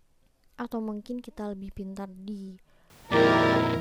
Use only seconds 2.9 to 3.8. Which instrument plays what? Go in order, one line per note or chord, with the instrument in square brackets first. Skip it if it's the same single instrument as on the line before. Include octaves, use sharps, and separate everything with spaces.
[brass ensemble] G#1 D#3 E4 [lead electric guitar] F2 A#2 [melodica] G4 D5 [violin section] A#4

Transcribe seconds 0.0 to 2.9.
atau mungkin kita lebih pintar di